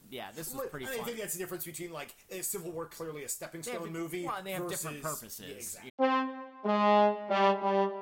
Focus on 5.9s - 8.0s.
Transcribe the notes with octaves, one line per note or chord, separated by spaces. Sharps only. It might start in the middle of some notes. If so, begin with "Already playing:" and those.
C4
G#3
G3
G3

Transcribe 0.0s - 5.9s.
yeah, this was pretty I fun. think that's the difference between like Civil War clearly a stepping They have stone movie. well, and they have different purposes, Yeah, exactly.